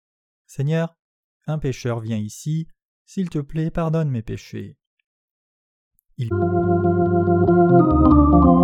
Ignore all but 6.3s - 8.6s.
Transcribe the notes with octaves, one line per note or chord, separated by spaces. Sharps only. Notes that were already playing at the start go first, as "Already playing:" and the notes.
Already playing: G2 F4
F3
G2
F3
G2
F3
F3 F4
C3
D#4
D2
C4
D2 D4
F3
C4